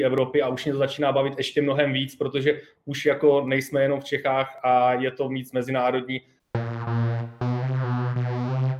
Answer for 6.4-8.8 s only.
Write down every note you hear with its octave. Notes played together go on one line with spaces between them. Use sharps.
A#2
A#2
B2
C3
B2
B2
C3